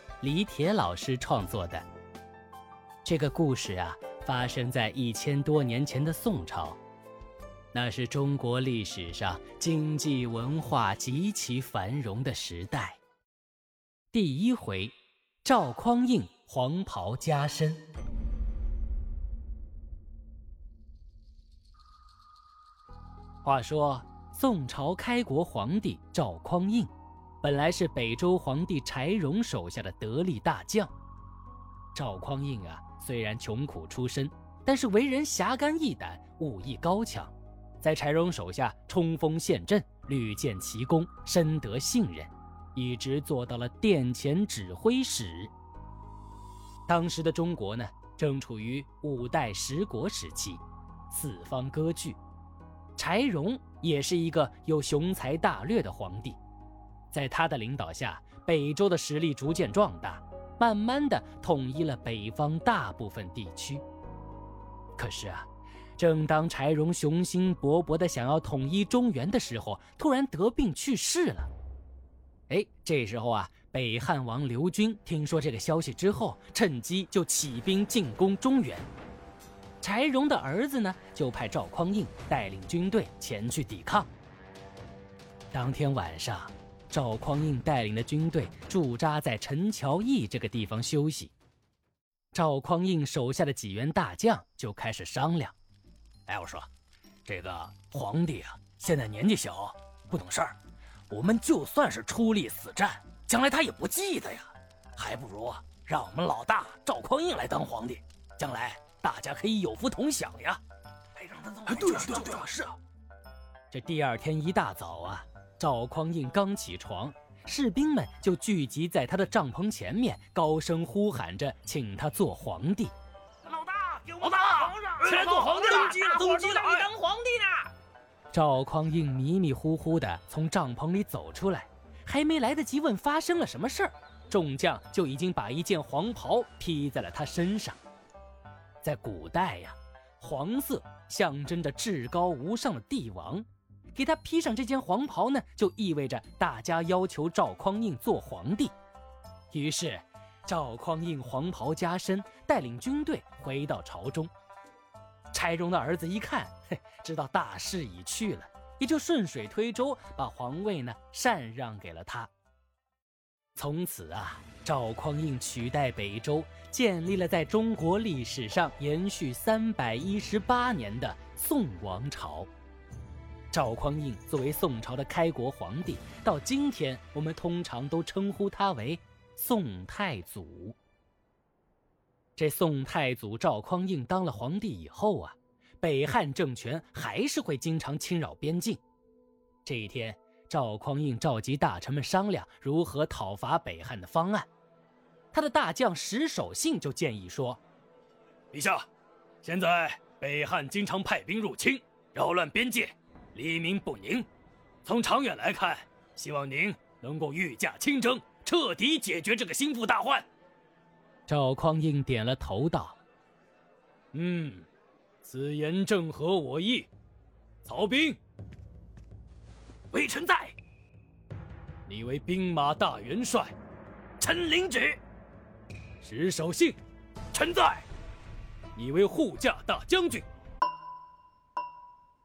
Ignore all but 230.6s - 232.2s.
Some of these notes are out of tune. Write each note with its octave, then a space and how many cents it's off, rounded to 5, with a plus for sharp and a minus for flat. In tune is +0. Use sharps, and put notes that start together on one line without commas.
B5 +10
B5 -10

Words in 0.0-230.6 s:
李铁老师创作的。这个故事啊，发生在一千多年前的宋朝，那是中国历史上经济文化极其繁荣的时代。第一回，赵匡胤黄袍加身。话说，宋朝开国皇帝赵匡胤，本来是北周皇帝柴荣手下的得力大将。赵匡胤啊，虽然穷苦出身，但是为人侠肝义胆，武艺高强，在柴荣手下冲锋陷阵，屡建奇功，深得信任，一直做到了殿前指挥使。当时的中国呢，正处于五代十国时期，四方割据。柴荣也是一个有雄才大略的皇帝，在他的领导下，北周的实力逐渐壮大，慢慢的统一了北方大部分地区。可是啊，正当柴荣雄心勃勃的想要统一中原的时候，突然得病去世了。哎，这时候啊，北汉王刘军听说这个消息之后，趁机就起兵进攻中原。柴荣的儿子呢，就派赵匡胤带领军队前去抵抗。当天晚上，赵匡胤带领的军队驻扎在陈桥驿这个地方休息。赵匡胤手下的几员大将就开始商量：“哎，我说，这个皇帝啊，现在年纪小，不懂事儿，我们就算是出力死战，将来他也不记得呀。还不如让我们老大赵匡胤来当皇帝，将来……”大家可以有福同享呀！哎，让他这么对啊，对啊，对啊，是啊。这第二天一大早啊，赵匡胤刚起床，士兵们就聚集在他的帐篷前面，高声呼喊着，请他做皇帝。老大，给我老大，起来做皇帝了！登基了，登基了！你当皇帝呢？赵匡胤迷迷糊糊的从帐篷里走出来，还没来得及问发生了什么事儿，众将就已经把一件黄袍披在了他身上。在古代呀，黄色象征着至高无上的帝王，给他披上这件黄袍呢，就意味着大家要求赵匡胤做皇帝。于是，赵匡胤黄袍加身，带领军队回到朝中。柴荣的儿子一看，嘿，知道大势已去了，也就顺水推舟，把皇位呢禅让给了他。从此啊，赵匡胤取代北周，建立了在中国历史上延续三百一十八年的宋王朝。赵匡胤作为宋朝的开国皇帝，到今天我们通常都称呼他为宋太祖。这宋太祖赵匡胤当了皇帝以后啊，北汉政权还是会经常侵扰边境。这一天。赵匡胤召集大臣们商量如何讨伐北汉的方案，他的大将石守信就建议说：“陛下，现在北汉经常派兵入侵，扰乱边界，黎民不宁。从长远来看，希望您能够御驾亲征，彻底解决这个心腹大患。”赵匡胤点了头道：“嗯，此言正合我意。曹兵。”微臣在。你为兵马大元帅，臣领旨。石守信，臣在。你为护驾大将军，